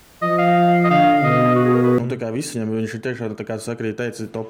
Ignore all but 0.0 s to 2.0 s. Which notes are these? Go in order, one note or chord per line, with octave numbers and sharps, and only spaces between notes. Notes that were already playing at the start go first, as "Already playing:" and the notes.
F3 D#5
F5
D#5
D3 F5
B2 D#5
F#4
G#4
A#4
B4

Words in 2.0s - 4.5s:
nu, tā kā viss viņam, viņš ir tiešām, tā kā tu saki, arī teica, top